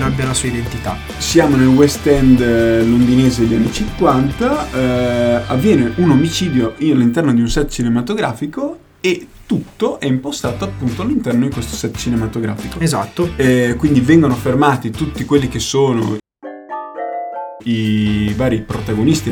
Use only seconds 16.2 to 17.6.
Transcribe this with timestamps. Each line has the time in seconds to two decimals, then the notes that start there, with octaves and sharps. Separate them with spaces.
16.43 D4 G4 C5 D5 D#5 F#5
16.69 F4 D#5 A5 B5 D6 D#6
16.95 E4 A#4 C5 C#5 E5 F5
17.09 C5 F5
17.32 B4 C#5 A5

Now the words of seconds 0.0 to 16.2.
abbia la sua identità. Siamo nel West End eh, londinese degli anni 50, eh, avviene un omicidio in- all'interno di un set cinematografico e tutto è impostato appunto all'interno di questo set cinematografico. Esatto. Eh, quindi vengono fermati tutti quelli che sono